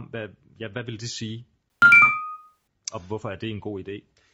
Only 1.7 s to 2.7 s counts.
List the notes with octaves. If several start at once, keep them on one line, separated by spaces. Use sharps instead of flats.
F6
D7
D#6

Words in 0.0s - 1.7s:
hvad, ja, hvad vil det sige,